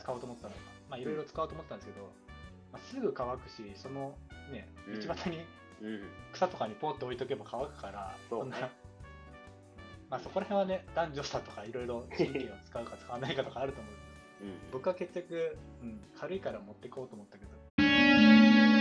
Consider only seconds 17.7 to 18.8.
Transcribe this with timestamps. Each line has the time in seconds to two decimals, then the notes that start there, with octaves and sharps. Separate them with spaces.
17.79 C#4 D4
17.98 B3
18.17 A3
18.36 B3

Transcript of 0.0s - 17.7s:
使おうと思ったのが、まあいろいろ使おうと思ったんですけど、まあ、すぐ乾くし、そのね、うん道端にうん。草とかにポッと置いとけば乾くから、そん。な、まあそこら辺はね、男女差とかいろいろ神経を使うか使わないかとかあると思う。うん。僕は結局、うん、軽いから持ってこうと思ったけど、